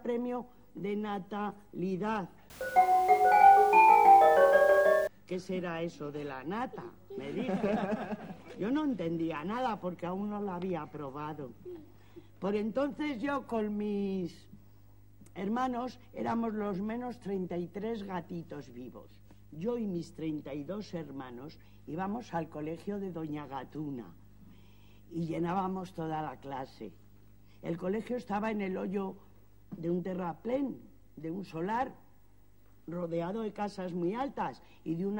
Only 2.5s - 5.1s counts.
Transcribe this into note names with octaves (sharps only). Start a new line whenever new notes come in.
C5
F#4 F#5
F#4
G#4 F#5
C5
G#5
C5 G5
G#4
F4 A5
A#4 G#5
F4 G5
A#4 D#5
G4 C#5
G4 D5
G4 D5
G4 D#5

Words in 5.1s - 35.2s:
¿Qué será eso de la nata? Me dije. Yo no entendía nada porque aún no la había probado. Por entonces yo con mis hermanos éramos los menos 33 gatitos vivos. Yo y mis 32 hermanos íbamos al colegio de Doña Gatuna y llenábamos toda la clase. El colegio estaba en el hoyo de un terraplén, de un solar, rodeado de casas muy altas y de un